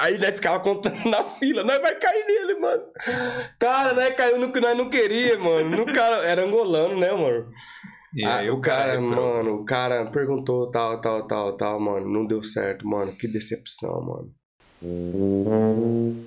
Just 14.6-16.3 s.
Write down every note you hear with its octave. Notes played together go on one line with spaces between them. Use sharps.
F2
G2
A2
A#2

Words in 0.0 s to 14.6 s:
Aí nós ficava contando na fila, nós vai cair nele, mano. Cara, nós caiu no que nós não queria, mano. No cara, era angolano, né, mano? E Ah, aí o cara, reprovou. mano, o cara perguntou tal, tal, tal, tal, mano. Não deu certo, mano. Que decepção, mano.